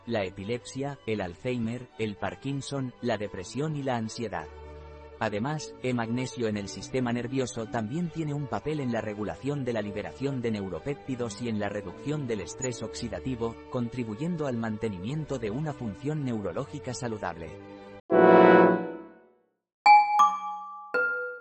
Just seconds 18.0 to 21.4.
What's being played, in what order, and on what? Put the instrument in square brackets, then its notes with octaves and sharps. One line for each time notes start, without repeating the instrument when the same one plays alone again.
[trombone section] A#1 F#3 A3 E4 F#4 B4
[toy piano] G#5
D6
B4